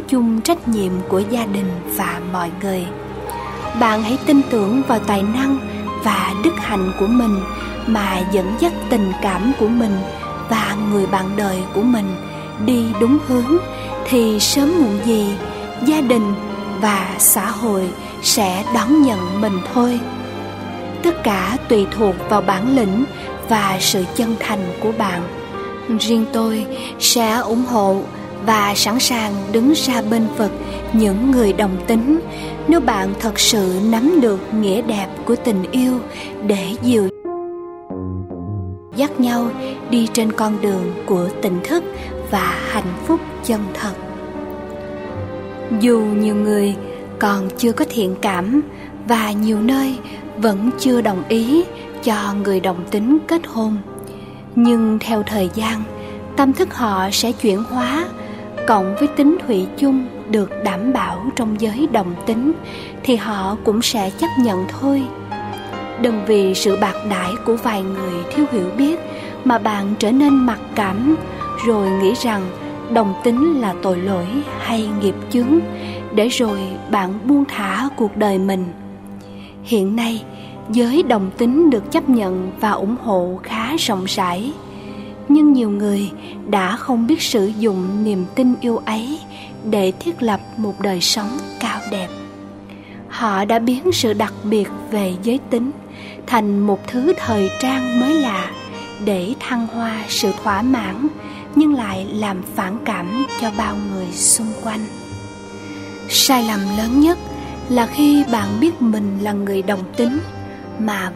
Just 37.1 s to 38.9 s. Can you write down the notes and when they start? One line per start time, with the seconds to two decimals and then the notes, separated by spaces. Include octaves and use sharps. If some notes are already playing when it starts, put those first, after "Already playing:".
Already playing: G#4
37.25 F4
37.90 F#2
38.30 F#2
38.35 F2
38.47 G#2
38.58 F#2